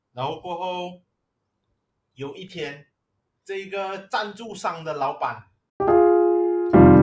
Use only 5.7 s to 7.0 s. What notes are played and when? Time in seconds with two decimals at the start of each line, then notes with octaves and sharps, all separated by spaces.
5.80 G4
5.87 F4 G#4
6.73 F2 C3 D#3 G3 F4